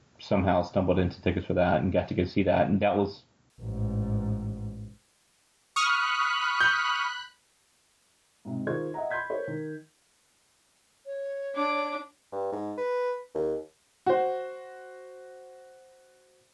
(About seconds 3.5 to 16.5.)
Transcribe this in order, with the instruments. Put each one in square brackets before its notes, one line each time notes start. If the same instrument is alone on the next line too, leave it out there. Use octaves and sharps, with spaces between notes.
[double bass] A1 G#2
[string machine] B5 F#6 [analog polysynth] C#6 D#6 F6
[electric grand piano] G6
[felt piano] G#2 C3
D#3 F4 G#4 C5 C#6 G#6
D#5 E5 F#5 A#5
B5 C6 G6 G#6 B6
A#4 C5 C#5
D#3
[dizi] C#5
[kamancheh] D4 D6
[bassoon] G2
G#2
B4
D#2
[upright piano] F#4 C5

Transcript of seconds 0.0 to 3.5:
somehow stumbled into tickets for that and got to go see that, and that was